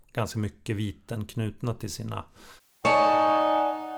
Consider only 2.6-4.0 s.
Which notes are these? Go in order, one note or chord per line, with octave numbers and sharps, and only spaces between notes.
D#4 C#5 D5 F#5 G#5 A5